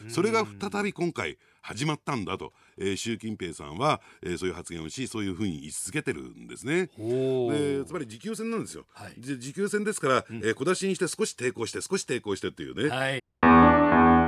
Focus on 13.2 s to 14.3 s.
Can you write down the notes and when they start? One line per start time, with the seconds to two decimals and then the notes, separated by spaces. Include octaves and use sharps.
13.43 E2
13.62 D4
13.92 E2